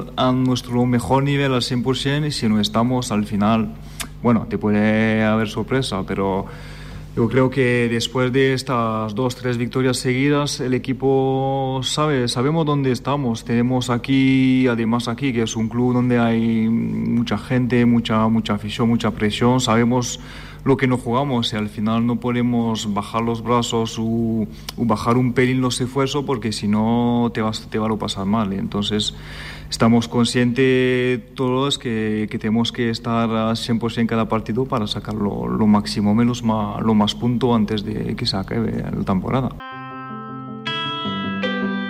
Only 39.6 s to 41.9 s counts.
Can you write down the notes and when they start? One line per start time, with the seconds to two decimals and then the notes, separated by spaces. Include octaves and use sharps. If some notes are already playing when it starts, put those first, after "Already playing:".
Already playing: C4
39.72 C3
39.90 C3
40.09 A3
40.28 C3
40.48 A3
40.67 D3 E4
40.85 D3
41.05 G2
41.24 G2
41.43 B3 G4
41.62 G3